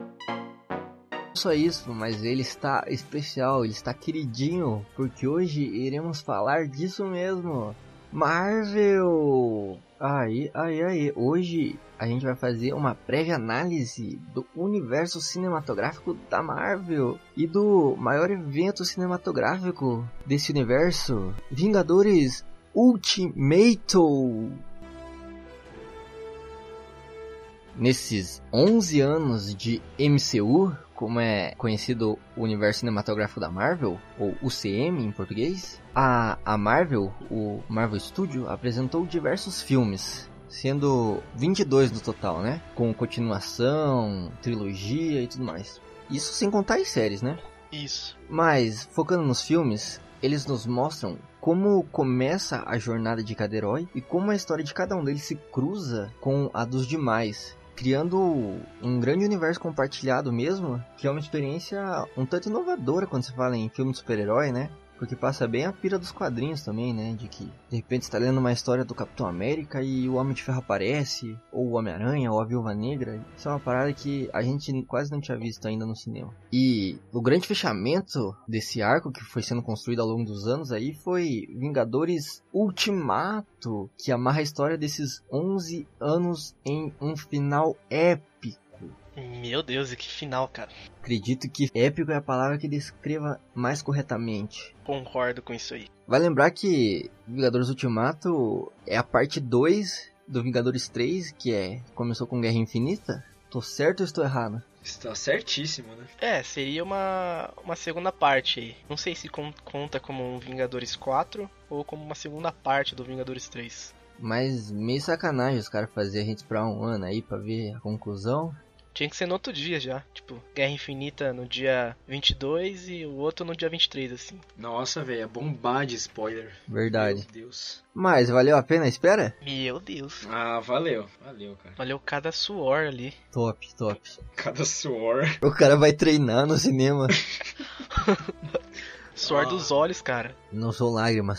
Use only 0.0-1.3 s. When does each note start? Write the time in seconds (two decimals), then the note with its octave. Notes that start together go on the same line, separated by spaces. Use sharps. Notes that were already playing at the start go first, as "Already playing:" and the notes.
Already playing: A#2 F3 A#3 C#4
0.20 B5
0.28 A#2 F3 A#3 C#4 C6
0.70 F#2 D#3 F#3 B3
1.12 D#3 F#3 B3 A#5